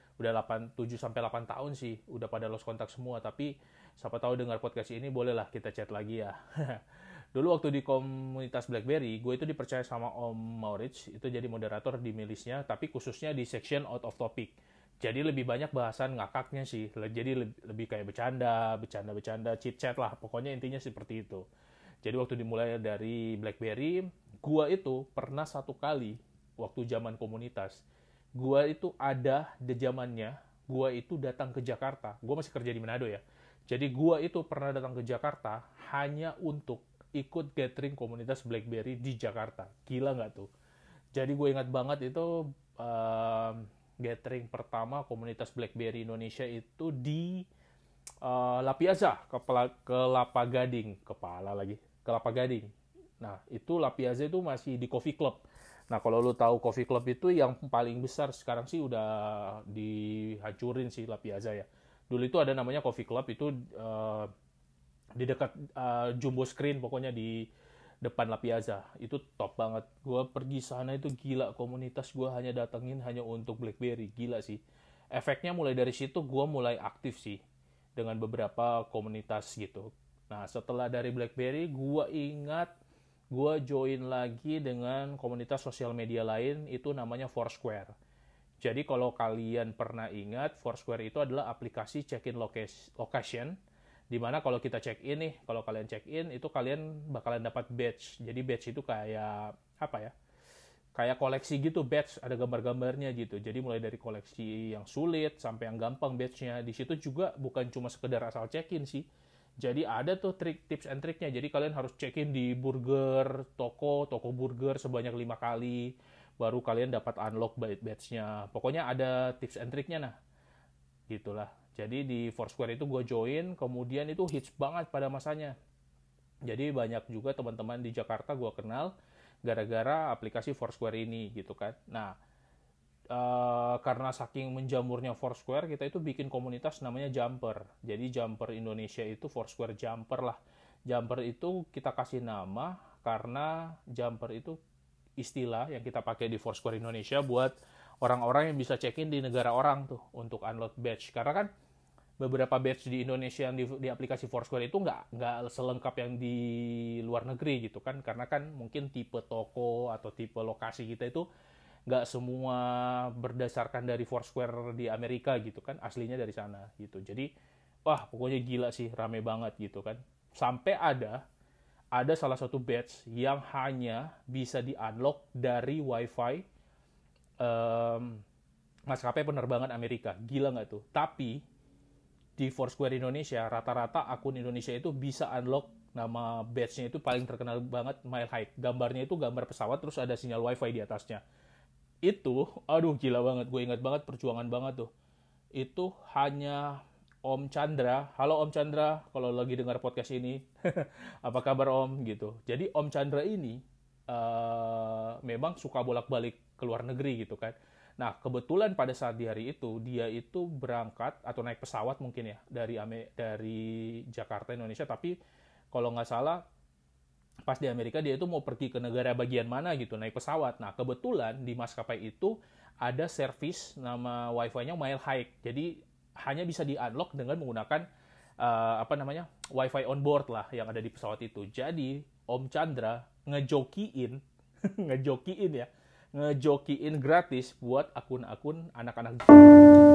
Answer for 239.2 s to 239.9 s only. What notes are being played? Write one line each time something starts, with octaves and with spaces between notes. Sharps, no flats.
D4